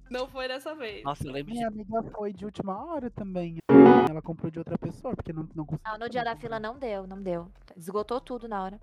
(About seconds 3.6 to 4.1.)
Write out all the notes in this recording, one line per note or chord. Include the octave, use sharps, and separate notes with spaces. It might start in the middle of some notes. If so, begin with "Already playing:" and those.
C#3 F#3 A#3
B3